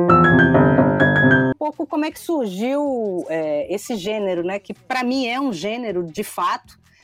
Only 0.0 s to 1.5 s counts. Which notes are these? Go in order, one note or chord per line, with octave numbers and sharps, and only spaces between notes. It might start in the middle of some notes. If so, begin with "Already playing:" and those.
Already playing: F3
E2 E6
G#6
C3
G6
G1
G1
G1 G#6
G#6
C3
G6